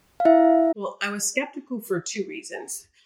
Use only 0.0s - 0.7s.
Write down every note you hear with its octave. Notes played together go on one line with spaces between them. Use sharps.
F5
E4 E5